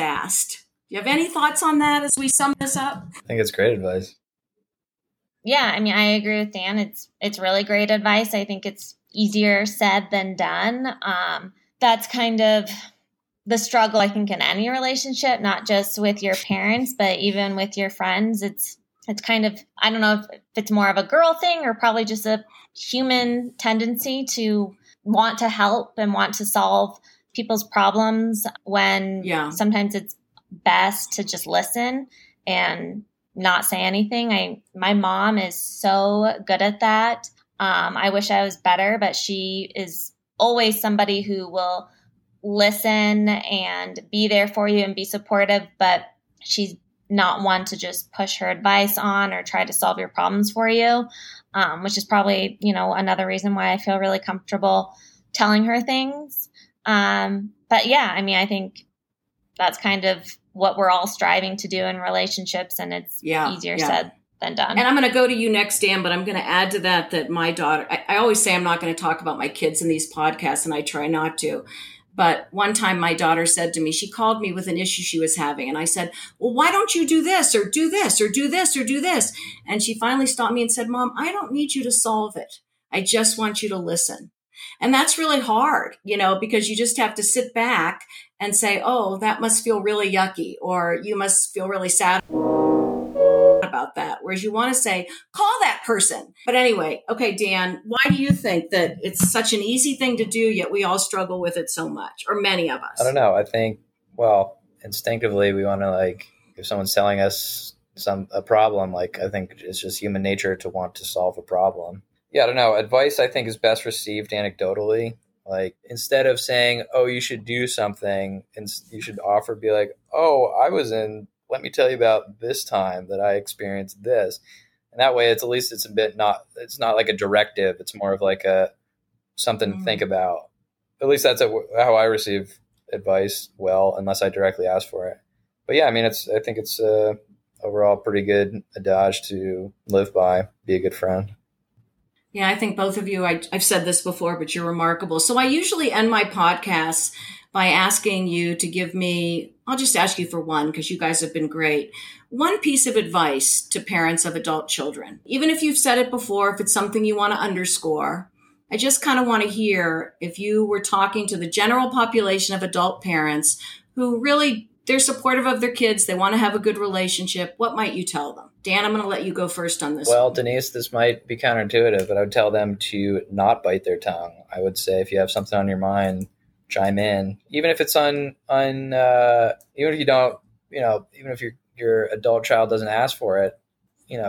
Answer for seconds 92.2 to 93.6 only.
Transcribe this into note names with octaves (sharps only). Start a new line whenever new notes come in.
G2 C3 D#3 B3 D#4
E2 A#4 C#5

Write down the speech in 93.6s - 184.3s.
about that. Whereas you want to say, call that person. But anyway, okay, Dan, why do you think that it's such an easy thing to do, yet we all struggle with it so much, or many of us? I don't know. I think, well, instinctively, we want to like, if someone's telling us some a problem, like I think it's just human nature to want to solve a problem. Yeah, I don't know. Advice I think is best received anecdotally. Like instead of saying, "Oh, you should do something," and you should offer, be like, "Oh, I was in. Let me tell you about this time that I experienced this." And that way, it's at least it's a bit not. It's not like a directive. It's more of like a something mm-hmm. to think mm. about. At least that's a, how I receive advice. Well, unless I directly ask for it. But yeah, I mean, it's. I think it's uh, overall pretty good adage to live by. Be a good friend. Yeah, I think both of you, I, have said this before, but you're remarkable. So I usually end my podcasts by asking you to give me, I'll just ask you for one because you guys have been great. One piece of advice to parents of adult children. Even if you've said it before, if it's something you want to underscore, I just kind of want to hear if you were talking to the general population of adult parents who really they're supportive of their kids. They want to have a good relationship. What might you tell them? Dan, I'm going to let you go first on this. Well, one. Denise, this might be counterintuitive, but I would tell them to not bite their tongue. I would say if you have something on your mind, chime in, even if it's on on uh, even if you don't, you know, even if your your adult child doesn't ask for it, you know,